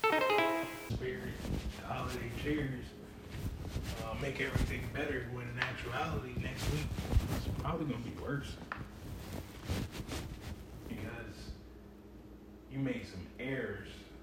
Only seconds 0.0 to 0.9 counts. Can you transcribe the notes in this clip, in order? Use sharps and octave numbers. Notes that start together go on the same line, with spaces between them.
A4
D#4
C5
G#4
E4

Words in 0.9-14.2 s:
spirit, the holiday cheers, uh, make everything better when in actuality next week it's probably gonna be worse. Because you made some errors